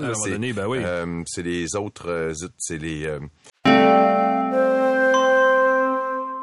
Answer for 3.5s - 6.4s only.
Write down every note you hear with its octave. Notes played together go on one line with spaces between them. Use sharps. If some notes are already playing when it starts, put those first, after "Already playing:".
G3 A3 C4 F5
C5
C6